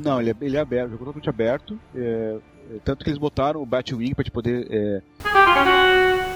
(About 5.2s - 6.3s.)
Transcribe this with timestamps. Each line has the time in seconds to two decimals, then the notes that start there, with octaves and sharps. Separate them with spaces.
5.24 G#4
5.35 G4
5.45 F4
5.55 C#4
5.65 F#4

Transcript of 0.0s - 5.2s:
Não, ele é, ele é aberto, o jogo é totalmente aberto. é, é, tanto que eles botaram o Batwing pra te poder é,